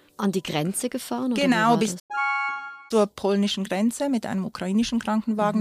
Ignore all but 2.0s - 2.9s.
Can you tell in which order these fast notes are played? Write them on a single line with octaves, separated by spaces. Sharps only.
G#5 F6 C#6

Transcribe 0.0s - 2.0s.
an die Grenze gefahren? Genau, bis das?